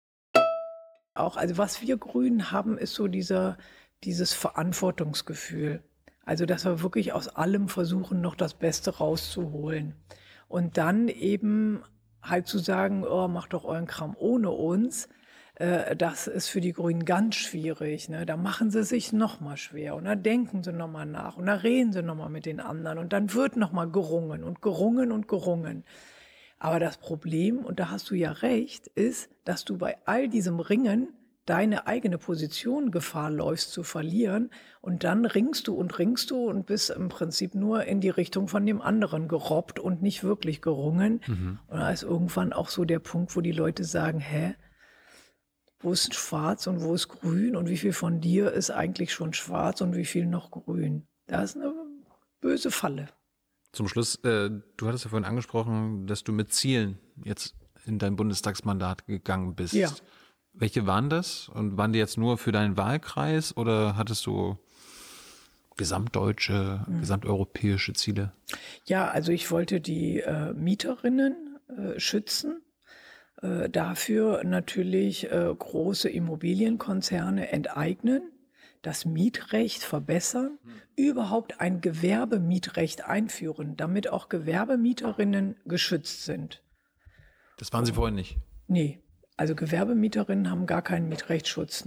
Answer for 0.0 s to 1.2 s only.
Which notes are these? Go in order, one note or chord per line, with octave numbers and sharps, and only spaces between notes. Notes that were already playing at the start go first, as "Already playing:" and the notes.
E5